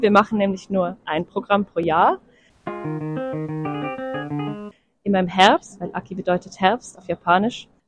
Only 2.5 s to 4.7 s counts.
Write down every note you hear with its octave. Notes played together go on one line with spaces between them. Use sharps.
G#3 F4
D#3
D#3
C4
D#3
D#3
D3 G4
G#4
C4 G4
C4
D3 G#4
D3
G#4
G#3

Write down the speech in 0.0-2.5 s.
Wir machen nämlich nur ein Programm pro Jahr.